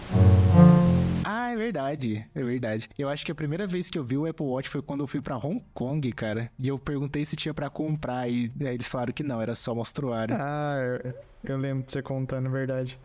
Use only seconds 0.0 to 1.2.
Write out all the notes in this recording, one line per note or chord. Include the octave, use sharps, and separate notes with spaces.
F#2 A2
D3 F3
F1